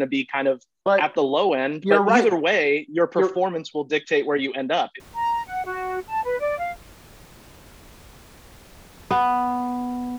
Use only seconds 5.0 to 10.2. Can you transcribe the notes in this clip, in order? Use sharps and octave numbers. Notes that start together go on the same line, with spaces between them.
A#5
F#5
F#4
A5
B4
D5
F5
B3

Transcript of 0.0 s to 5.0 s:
to be kind of but at the low end. You're but right. either way, your performance will dictate where you end up.